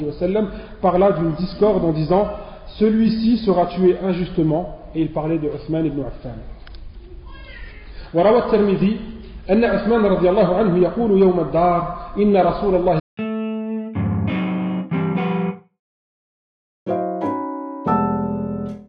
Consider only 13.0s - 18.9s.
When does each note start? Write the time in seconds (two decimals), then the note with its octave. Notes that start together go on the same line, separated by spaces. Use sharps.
13.19 A3
13.95 F2 G#2 C#3
14.28 F#3 C4 D#4
14.91 E3 G3 C4
15.15 F3 G3 B4 F#5
16.86 F#3 E4 F#4 C5 D#5 F5
17.21 C#4 D#4 F#4 G#5 B5
17.86 F1 G#3 B3 F#5 A5 E6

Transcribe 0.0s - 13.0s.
وسلم parla d'une discorde en disant celui-ci sera tué injustement. Et il parlait de Othman ibn Affan. وروى الترمذي أن عثمان رضي الله عنه يقول يوم الدار إن رسول الله